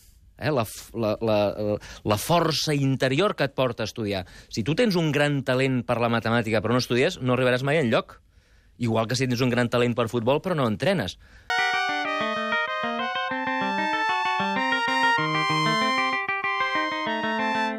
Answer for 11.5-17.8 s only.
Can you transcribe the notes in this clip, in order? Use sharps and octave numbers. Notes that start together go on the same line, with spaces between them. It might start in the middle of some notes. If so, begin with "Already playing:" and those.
Already playing: A#4 F#5
G4
G4
D4
G4 D#5
A3
A3
A#4
C5 D#5
A#3
C5 F#5
C5
C4 A5
C4
G3
D#4
A4
F#4
F#4
G3
C4 A#5
A#4
C4 A#5
A#4
D#3 C6
G4
D#3
A3
C4
G4
G4
G4
G4 C6
C5
D#4
D#4
A3 A#5
A3
C4 A5
A3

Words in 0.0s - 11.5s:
eh? la, la, la, la força interior que et porta a estudiar. Si tu tens un gran talent per la matemàtica però no estudies, no arribaràs mai enlloc. Igual que si tens un gran talent per futbol però no entrenes.